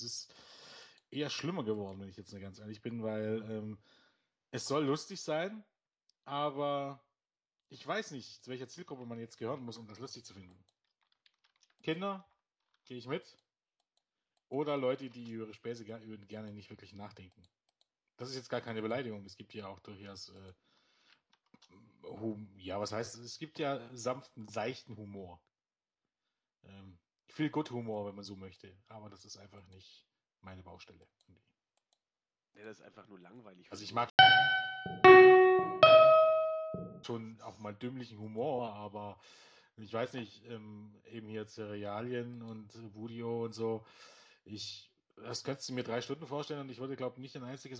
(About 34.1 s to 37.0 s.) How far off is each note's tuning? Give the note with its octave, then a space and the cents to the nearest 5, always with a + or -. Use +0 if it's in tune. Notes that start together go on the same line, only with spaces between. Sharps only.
F#5 +40
F#4 +10
D#5 +40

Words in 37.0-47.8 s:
schon auch mal dümmlichen Humor, aber ich weiß nicht, ähm, eben hier Cerealien und Vudio und so. Ich, das könntest du mir drei Stunden vorstellen und ich würde, glaube ich, nicht ein einziges